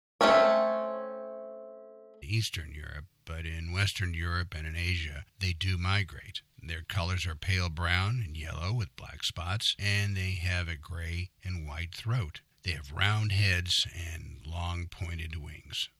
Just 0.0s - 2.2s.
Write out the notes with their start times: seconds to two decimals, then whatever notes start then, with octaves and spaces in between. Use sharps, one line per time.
0.21 A3 C4 C#4 C#5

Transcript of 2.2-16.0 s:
Eastern Europe, but in Western Europe and in Asia, they do migrate. Their colors are pale brown and yellow with black spots, and they have a gray and white throat. They have round heads and long pointed wings.